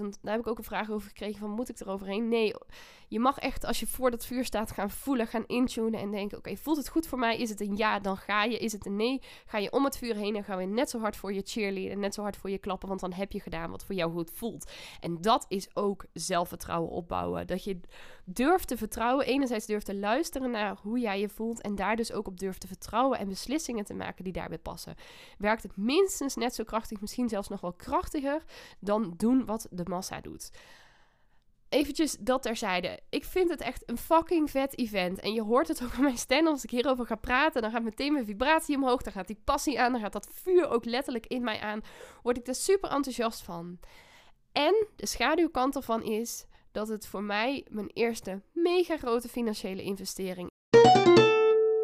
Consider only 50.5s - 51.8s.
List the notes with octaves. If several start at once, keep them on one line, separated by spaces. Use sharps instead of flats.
A#4
F#5
G4
F4
A4